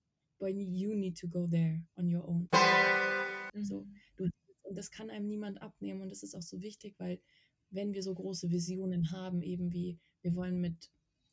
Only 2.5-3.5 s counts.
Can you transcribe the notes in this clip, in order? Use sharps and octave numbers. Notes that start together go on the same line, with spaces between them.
G3 B3 C5